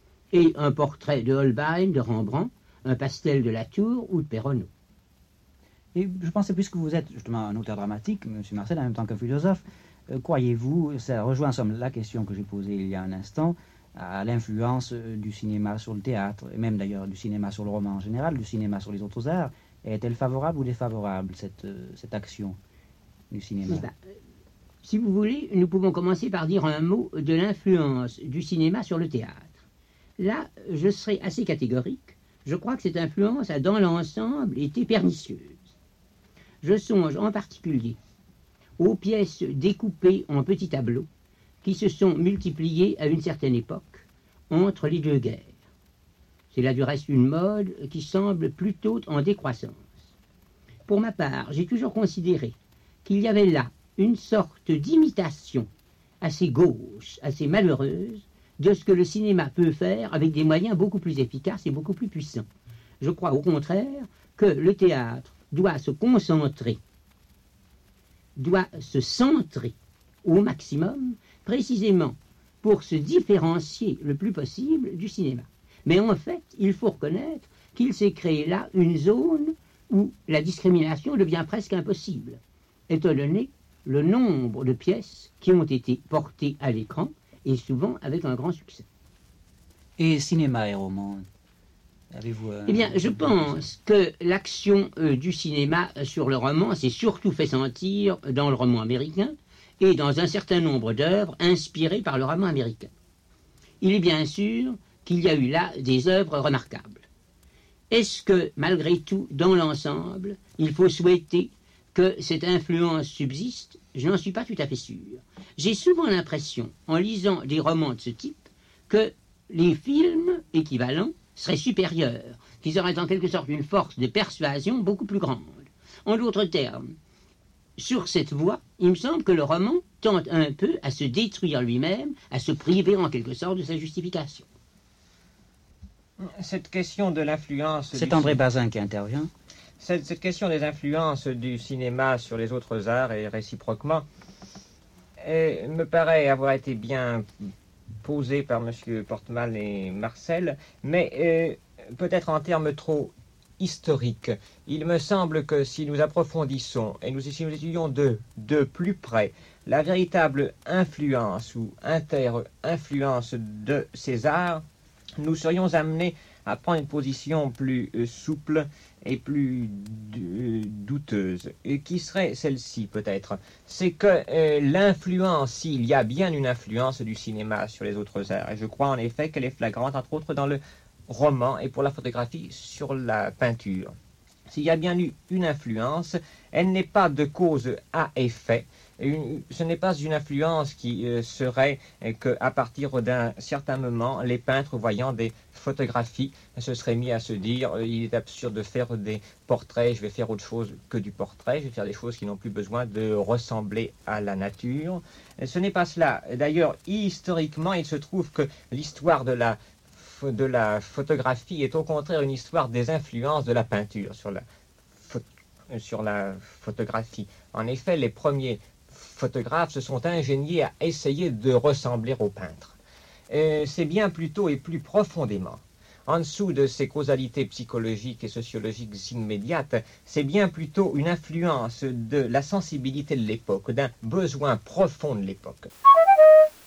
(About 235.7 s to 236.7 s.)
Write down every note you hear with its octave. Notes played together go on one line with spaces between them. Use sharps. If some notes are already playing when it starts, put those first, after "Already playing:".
C#6
E5
G5
D#5